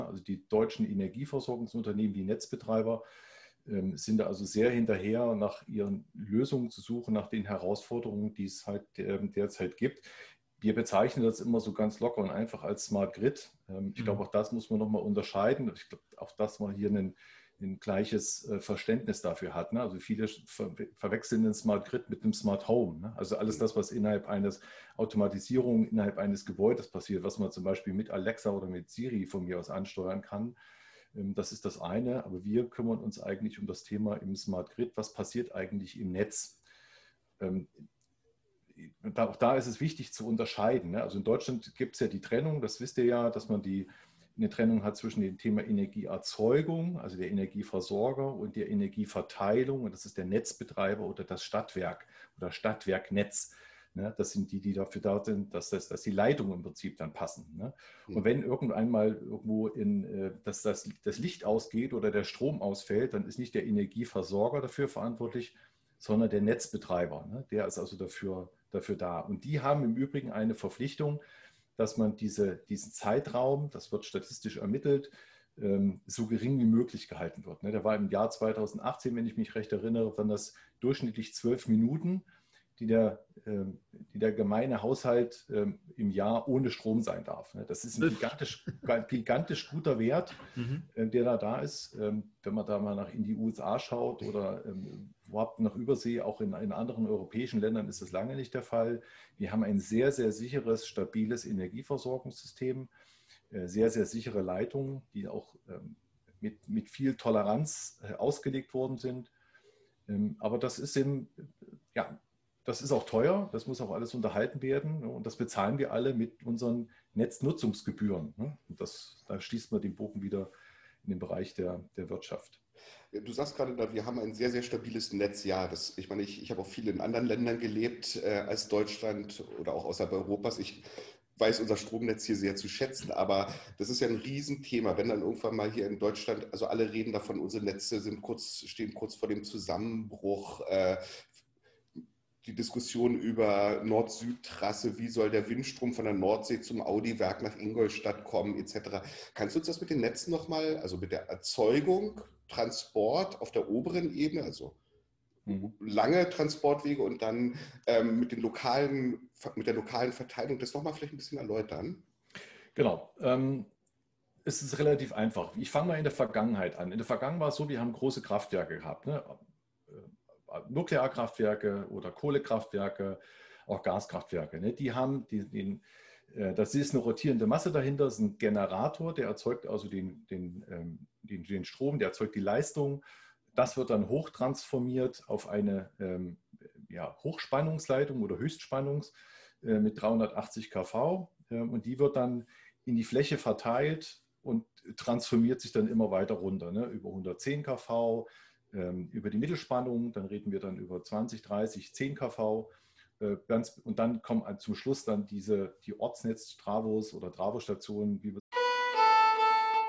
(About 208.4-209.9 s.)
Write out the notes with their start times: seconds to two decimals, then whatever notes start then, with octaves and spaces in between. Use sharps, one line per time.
208.54 B4
208.95 A4
209.38 A4